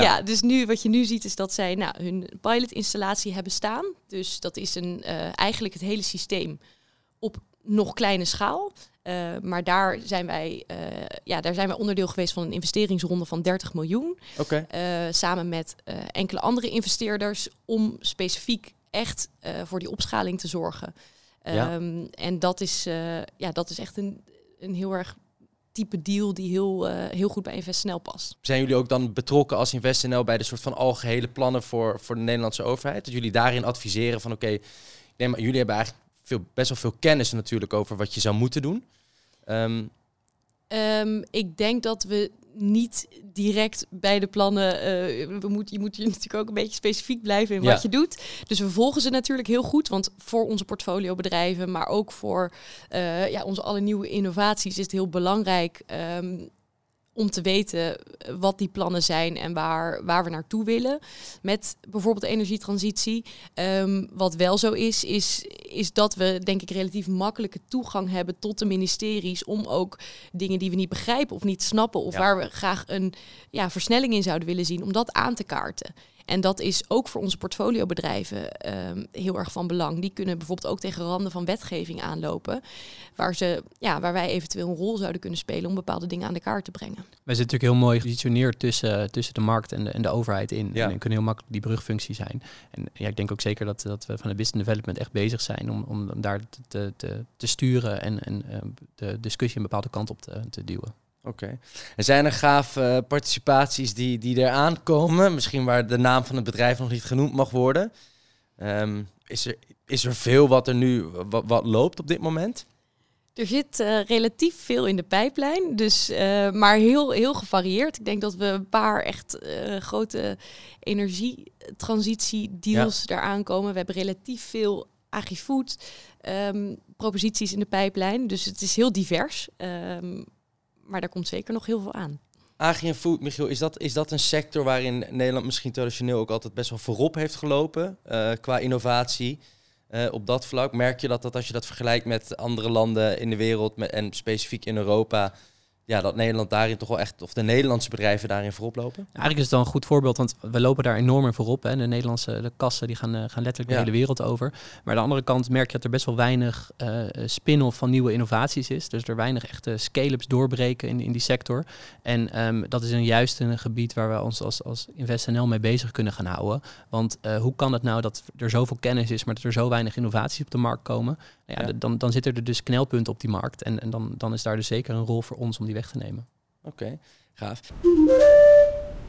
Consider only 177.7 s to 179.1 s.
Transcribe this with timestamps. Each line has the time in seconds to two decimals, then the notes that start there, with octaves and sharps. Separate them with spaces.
177.84 F4
177.96 D#4
178.08 C5
178.20 D5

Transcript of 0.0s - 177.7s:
ja. dus nu wat je nu ziet is dat zij nou, hun pilotinstallatie hebben staan. Dus dat is een, uh, eigenlijk het hele systeem op nog kleine schaal. Uh, maar daar zijn, wij, uh, ja, daar zijn wij onderdeel geweest van een investeringsronde van 30 miljoen. Okay. samen met enkele andere investeerders om specifiek echt voor die opschaling te zorgen. Ja. Um, en dat is, uh, ja, dat is echt een, een heel erg type deal die heel, uh, heel goed bij InvestNL past. Zijn jullie ook dan betrokken als InvestNL bij de soort van algehele plannen voor, voor de Nederlandse overheid? Dat jullie daarin adviseren van oké, okay, maar jullie hebben eigenlijk veel, best wel veel kennis natuurlijk over wat je zou moeten doen. Um, um, ik denk dat we niet direct bij de plannen. Uh, we moet, je moet je natuurlijk ook een beetje specifiek blijven in wat je doet. Dus we volgen ze natuurlijk heel goed. Want voor onze portfoliobedrijven, maar ook voor uh, ja, onze alle nieuwe innovaties, is het heel belangrijk. Um, om te weten eh, wat die plannen zijn en waar, waar we naartoe willen. Met bijvoorbeeld energietransitie. Um, wat wel zo is, is, is dat we denk ik relatief makkelijke toegang hebben tot de ministeries om ook dingen die we niet begrijpen of niet snappen of waar we graag een ja, versnelling in zouden willen zien, om dat aan te kaarten. En dat is ook voor onze portfoliobedrijven um, heel erg van belang. Die kunnen bijvoorbeeld ook tegen randen van wetgeving aanlopen, waar, ze, ja, waar wij eventueel een rol zouden kunnen spelen om bepaalde dingen aan de kaart te brengen. Wij zitten natuurlijk heel mooi gepositioneerd tussen, tussen de markt en de, en de overheid in. Ja. En kunnen heel makkelijk die brugfunctie zijn. En ja, ik denk ook zeker dat, dat we van de business development echt bezig zijn om, om daar te, te, te sturen en, en uh, de discussie een bepaalde kant op te, te duwen. Oké. En zijn er gaaf uh, participaties die, die eraan komen? Misschien waar de naam van het bedrijf nog niet genoemd mag worden. Um, is, er, is er veel wat er nu wat, wat loopt op dit moment? Er zit uh, relatief veel in de pijplijn, dus, uh, maar heel, heel gevarieerd. Ik denk dat we een paar echt uh, grote energietransitiedeals ja. eraan komen. We hebben relatief veel agri-food um, proposities in de pijplijn, dus het is heel divers. Um, maar daar komt zeker nog heel veel aan. Agri en food, Michiel, is dat, is dat een sector waarin Nederland misschien traditioneel ook altijd best wel voorop heeft gelopen uh, qua innovatie? Uh, op dat vlak merk je dat, dat als je dat vergelijkt met andere landen in de wereld en specifiek in Europa, ja, dat Nederland daarin toch wel echt, of de Nederlandse bedrijven daarin voorop lopen? Eigenlijk is het dan een goed voorbeeld, want we lopen daar enorm in voorop. Hè. De Nederlandse de kassen die gaan, uh, gaan letterlijk de hele wereld over. Maar aan de andere kant merk je dat er best wel weinig uh, spin-off van nieuwe innovaties is. Dus er weinig echte scale-ups doorbreken in, in die sector. En um, dat is een juist een gebied waar we ons als, als InvestNL mee bezig kunnen gaan houden. Want uh, hoe kan het nou dat er zoveel kennis is, maar dat er zo weinig innovaties op de markt komen? Nou ja, ja. Dan, dan zitten er dus knelpunten op die markt. En, en dan, dan is daar dus zeker een rol voor ons om die weg te nemen. Oké, okay, gaaf.